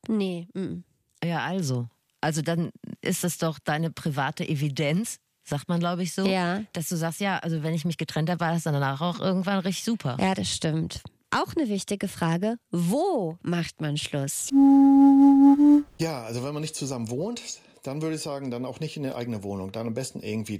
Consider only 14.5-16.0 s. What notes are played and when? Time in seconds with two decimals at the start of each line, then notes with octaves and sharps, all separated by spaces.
14.52 C#4
15.57 D4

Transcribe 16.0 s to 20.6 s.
Ja, also wenn man nicht zusammen wohnt, dann würde ich sagen, dann auch nicht in der eigenen Wohnung, dann am besten irgendwie